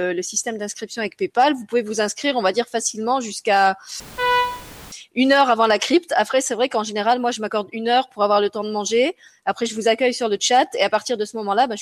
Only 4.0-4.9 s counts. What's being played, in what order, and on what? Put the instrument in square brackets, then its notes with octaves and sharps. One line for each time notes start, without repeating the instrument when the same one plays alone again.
[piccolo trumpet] B4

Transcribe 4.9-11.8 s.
une heure avant la crypte. Après c'est vrai qu'en général, moi je m'accorde une heure pour avoir le temps de manger. Après je vous accueille sur le chat et à partir de ce moment-là, ben, je